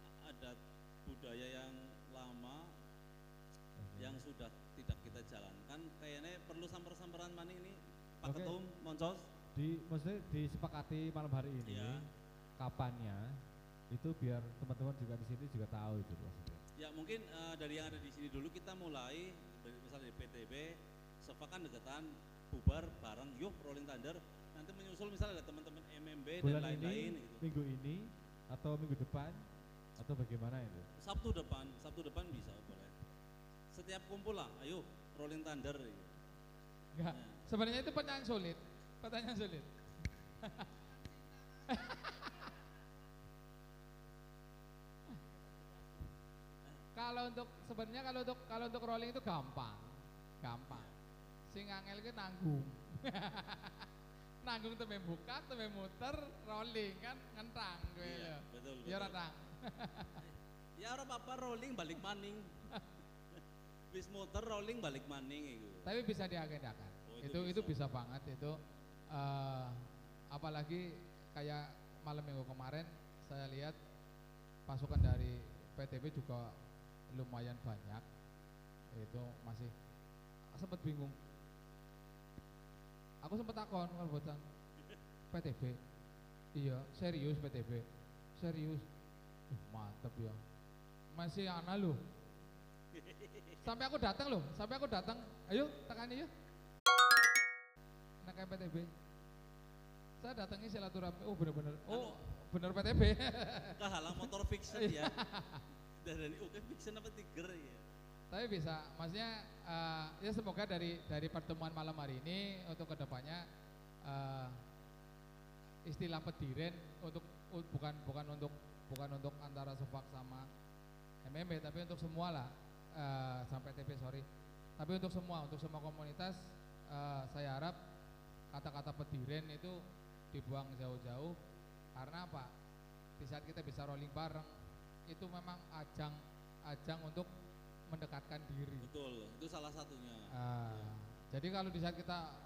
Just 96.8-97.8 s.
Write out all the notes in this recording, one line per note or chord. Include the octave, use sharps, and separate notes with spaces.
B4 F#5 C#6 F6
D#6 F#6
F6 G#6
A#6
G#6 B6
A#6 C#7